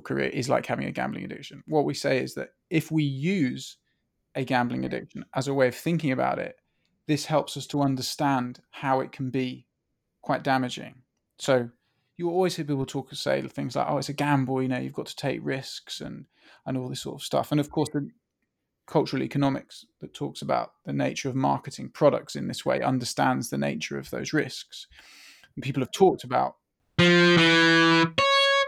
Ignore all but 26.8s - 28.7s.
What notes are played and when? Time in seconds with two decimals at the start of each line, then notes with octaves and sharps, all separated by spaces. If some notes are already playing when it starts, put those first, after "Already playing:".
26.99 F3
27.37 E3
28.19 C#5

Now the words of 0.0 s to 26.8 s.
career is like having a gambling addiction. What we say is that if we use a gambling addiction as a way of thinking about it, this helps us to understand how it can be quite damaging. So you always hear people talk and say things like, "Oh, it's a gamble," you know, you've got to take risks and and all this sort of stuff. And of course, the, cultural economics that talks about the nature of marketing products in this way understands the nature of those risks. And people have talked about